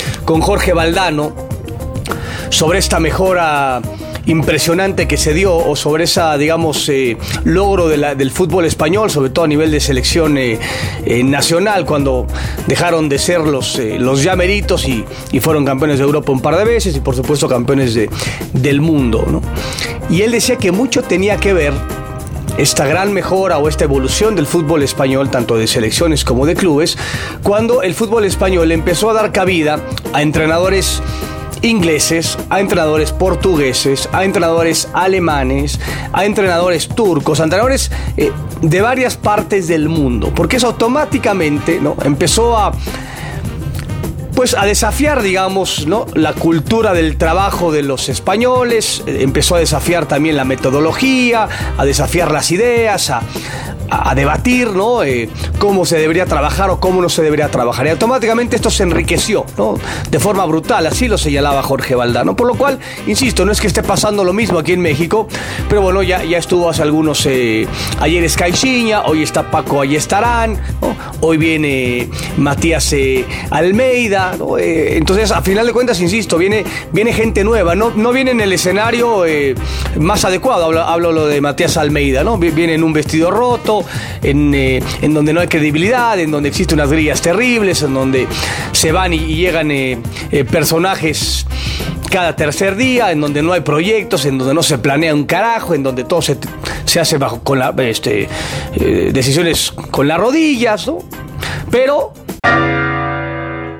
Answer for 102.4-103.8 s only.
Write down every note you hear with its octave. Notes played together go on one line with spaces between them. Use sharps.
E2 C#3 F5 D6 A6 A#6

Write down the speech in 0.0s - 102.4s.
con Jorge Valdano sobre esta mejora impresionante que se dio o sobre esa, digamos, eh, logro del fútbol español, sobre todo a nivel de selección eh, eh, nacional, cuando dejaron de ser los, los llameritos y, y, fueron campeones de Europa un par de veces y por supuesto campeones de, del mundo. ¿no? Y él decía que mucho tenía que ver esta gran mejora o esta evolución del fútbol español, tanto de selecciones como de clubes, cuando el fútbol español empezó a dar cabida a entrenadores ingleses, a entrenadores portugueses, a entrenadores alemanes, a entrenadores turcos, a entrenadores eh, de varias partes del mundo, porque eso automáticamente ¿no? empezó a pues a desafiar, digamos, ¿no? la cultura del trabajo de los españoles, empezó a desafiar también la metodología, a desafiar las ideas, a, debatir, ¿no? Eh, cómo se debería trabajar o cómo no se debería trabajar. Y automáticamente esto se enriqueció, ¿no? De forma brutal, así lo señalaba Jorge Valdano. Por lo cual, insisto, no es que esté pasando lo mismo aquí en México, pero bueno, ya, ya estuvo hace algunos, eh, ayer es Caixinha, hoy está Paco Ayestarán, hoy viene Matías eh, Almeida, entonces a final de cuentas, insisto, viene, viene gente nueva, no, no viene en el escenario más adecuado, hablo, hablo lo de Matías Almeida, ¿no? Viene en un vestido roto, eh, en, donde no hay credibilidad, en donde existen unas grillas terribles, en donde se van y, llegan eh, eh, personajes cada tercer día, en donde no hay proyectos, en donde no se planea un carajo, en donde todo se, hace bajo con la, este, decisiones con las rodillas, ¿no? Pero,